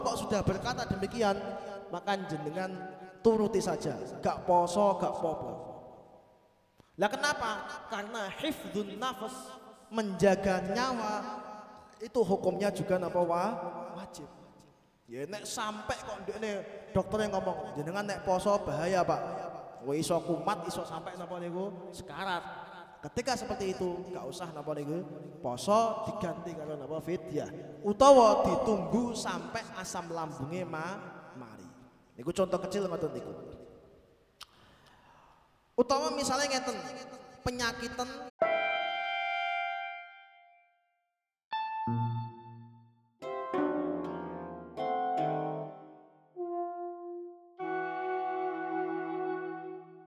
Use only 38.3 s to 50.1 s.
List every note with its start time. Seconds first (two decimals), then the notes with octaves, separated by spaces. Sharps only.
38.42 E5 F5 G5
41.53 A5
41.87 A#2
43.22 F4 G4 C5 E5
43.54 E2 F3 C#4 D4 F#4
44.04 A#3
44.77 A3 C4 F#5 C6
45.17 D#3 G3 A3
46.37 F4
47.60 E3 F#4